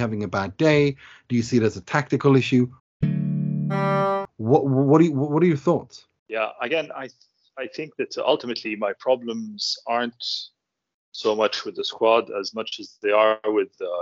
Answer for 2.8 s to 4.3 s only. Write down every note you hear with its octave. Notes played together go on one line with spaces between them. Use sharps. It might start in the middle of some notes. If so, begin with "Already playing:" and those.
D3 F#3 A3
G3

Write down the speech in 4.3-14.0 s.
What what you, what are your thoughts? Yeah, again, I I think that ultimately my problems aren't so much with the squad as much as they are with uh,